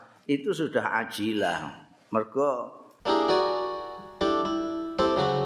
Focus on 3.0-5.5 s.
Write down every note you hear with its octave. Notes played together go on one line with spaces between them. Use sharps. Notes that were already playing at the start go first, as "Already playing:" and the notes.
A#3 D4 E4 G4 G#4 A#4
F#4 A#4 D5 G#5
D4 E4 G4 A4
E4
C4 E4 G4 A4 C5
C#3 F#3 F#4 D6